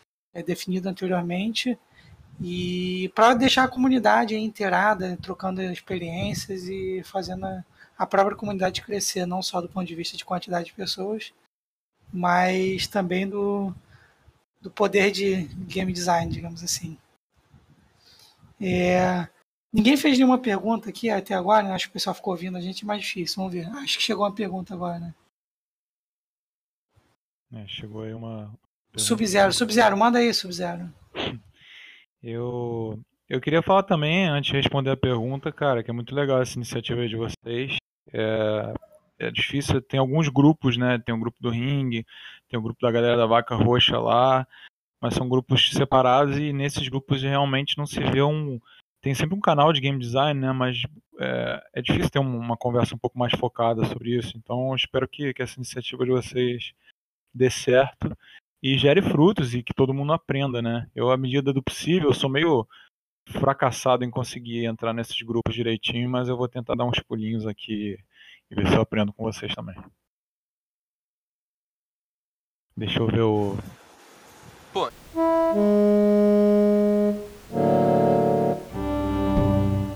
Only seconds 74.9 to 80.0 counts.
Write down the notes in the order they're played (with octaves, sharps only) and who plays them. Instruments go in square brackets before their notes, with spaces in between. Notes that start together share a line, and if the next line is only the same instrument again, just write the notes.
[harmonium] E4
G#3
A2 D3 F#3 A#3
[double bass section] C2 G#2 G3 [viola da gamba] D4
[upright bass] G2 B2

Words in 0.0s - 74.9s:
é, definido anteriormente. E para deixar a comunidade inteirada, trocando experiências e fazendo a, a própria comunidade crescer, não só do ponto de vista de quantidade de pessoas, mas também do, do poder de game design, digamos assim. É, ninguém fez nenhuma pergunta aqui até agora, né? acho que o pessoal ficou ouvindo a gente mais difícil. Vamos ver. Acho que chegou uma pergunta agora, né? É, chegou aí uma. Sub-Zero, Sub-Zero, manda aí, Sub-Zero. Eu, eu queria falar também, antes de responder a pergunta, cara, que é muito legal essa iniciativa de vocês. É, é difícil, tem alguns grupos, né? Tem o grupo do Ring, tem o grupo da galera da Vaca Roxa lá, mas são grupos separados e nesses grupos realmente não se vê um. Tem sempre um canal de game design, né? Mas é, é difícil ter uma conversa um pouco mais focada sobre isso. Então, espero que, que essa iniciativa de vocês dê certo e gere frutos e que todo mundo aprenda, né? Eu, à medida do possível, sou meio fracassado em conseguir entrar nesses grupos direitinho, mas eu vou tentar dar uns pulinhos aqui e ver se eu aprendo com vocês também. Deixa eu ver o. Pô,